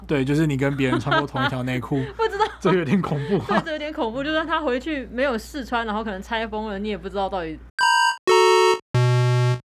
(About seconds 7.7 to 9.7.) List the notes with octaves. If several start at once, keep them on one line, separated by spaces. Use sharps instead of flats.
A#5 B5 G6
F#4 A4 A#5
B2